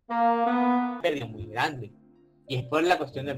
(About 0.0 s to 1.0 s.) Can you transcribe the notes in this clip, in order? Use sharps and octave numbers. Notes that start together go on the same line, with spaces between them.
A#3
B3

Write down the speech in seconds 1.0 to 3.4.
pérdida muy grande. Y es por la cuestión del